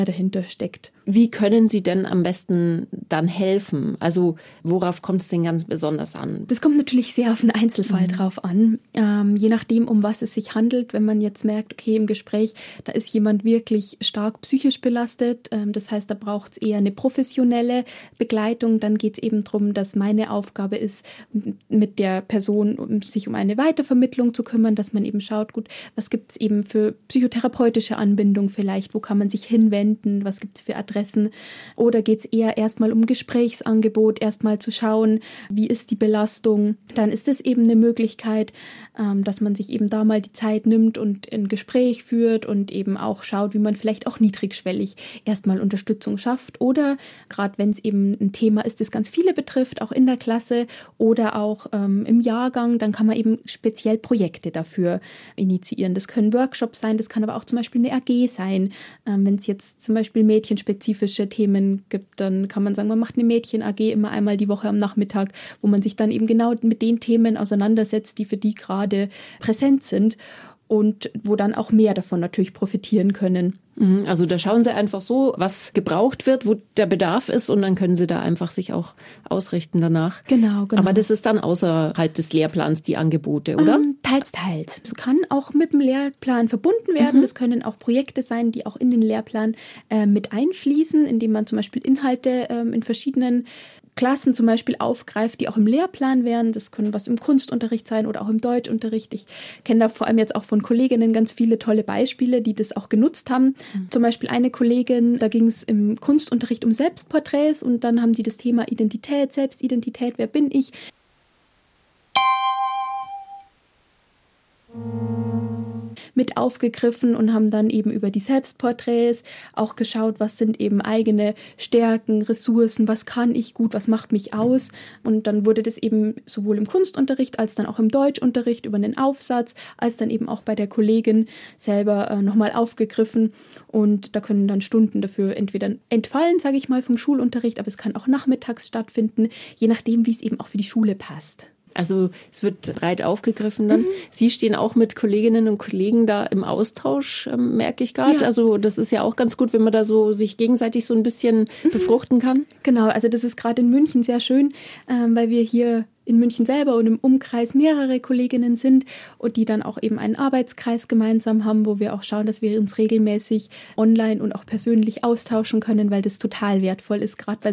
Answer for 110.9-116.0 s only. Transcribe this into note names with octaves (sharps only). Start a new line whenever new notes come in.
G5 C6
A2 A#3